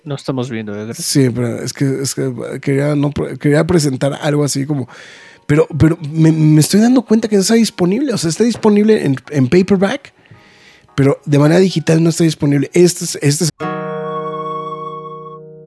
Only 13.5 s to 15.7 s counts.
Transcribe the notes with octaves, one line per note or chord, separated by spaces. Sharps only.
D#3 F#3 C#6